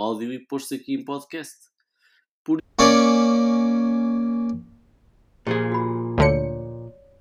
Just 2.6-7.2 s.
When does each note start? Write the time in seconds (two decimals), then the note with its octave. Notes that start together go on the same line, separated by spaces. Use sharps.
2.79 A#3 C#4 C#5 D5
5.47 A#2 F3 G4 G#4
5.72 F#4 B5
6.18 D2 D3 C#5 D5 C#7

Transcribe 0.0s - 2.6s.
áudio e posto aqui em podcast. Por